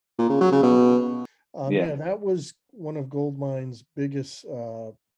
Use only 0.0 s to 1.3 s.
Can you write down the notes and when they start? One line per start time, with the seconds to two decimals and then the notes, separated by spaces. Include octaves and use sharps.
0.18 A#2
0.29 C#3
0.41 F#3
0.52 C#3
0.63 B2